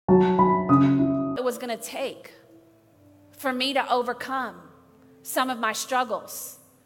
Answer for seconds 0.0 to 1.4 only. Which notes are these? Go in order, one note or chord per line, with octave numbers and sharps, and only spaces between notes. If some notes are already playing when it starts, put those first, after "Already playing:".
F#3 A5
F#3 B5
C#3 D#6
E4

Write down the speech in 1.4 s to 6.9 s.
it was going to take for me to overcome some of my struggles.